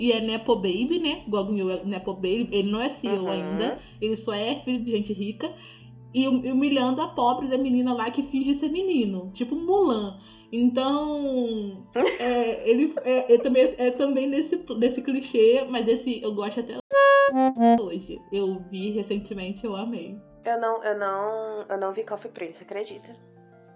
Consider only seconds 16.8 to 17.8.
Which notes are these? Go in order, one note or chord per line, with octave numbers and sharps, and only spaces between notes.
C#5
C4
A#3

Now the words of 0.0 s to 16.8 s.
E é Nepo Baby, né? Gong Yu é Nepo Baby. Ele não é CEO Uhum. ainda. Ele só é filho de gente rica. E hum- humilhando a pobre da menina lá que finge ser menino. Tipo Mulan. Então, é, ele é, é também, é também nesse, nesse clichê, mas esse eu gosto até